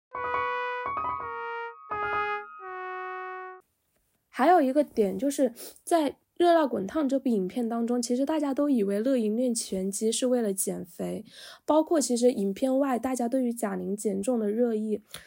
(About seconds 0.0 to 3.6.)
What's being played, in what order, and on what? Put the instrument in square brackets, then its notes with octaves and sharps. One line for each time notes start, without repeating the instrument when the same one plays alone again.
[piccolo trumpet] B4 [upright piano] C#6
[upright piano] D#6
C#6
C#6
D#6
B5
C#6
[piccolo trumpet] A#4 [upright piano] C#6
[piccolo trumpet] G#4 [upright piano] D#6
[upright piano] F6
D#6
[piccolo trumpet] F#4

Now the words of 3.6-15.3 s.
还有一个点就是在《热辣滚烫》这部影片当中，其实大家都以为乐莹练拳击是为了减肥，包括其实影片外大家对于贾玲减重的热议。